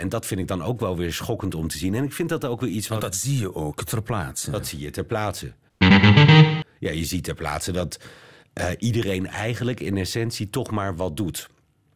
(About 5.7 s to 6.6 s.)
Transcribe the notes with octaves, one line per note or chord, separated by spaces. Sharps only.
F#2
G2
G#2
D3
D#3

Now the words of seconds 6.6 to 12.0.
Ja, je ziet ter plaatse dat eh, iedereen eigenlijk in essentie toch maar wat doet.